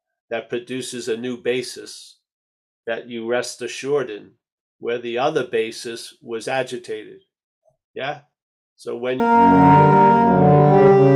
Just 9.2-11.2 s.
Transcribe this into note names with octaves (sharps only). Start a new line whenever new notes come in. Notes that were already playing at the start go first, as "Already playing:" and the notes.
Already playing: A#3 A#4
F#2
D3
G3
A#3
F#2
D3
G3
C#3 G4
C#3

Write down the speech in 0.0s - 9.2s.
that produces a new basis that you rest assured in, where the other basis was agitated. Yeah. So when